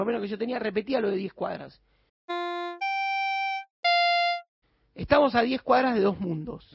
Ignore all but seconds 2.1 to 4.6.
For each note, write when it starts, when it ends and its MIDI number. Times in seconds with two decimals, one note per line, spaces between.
2.29 2.74 65
2.81 3.58 79
3.85 4.35 77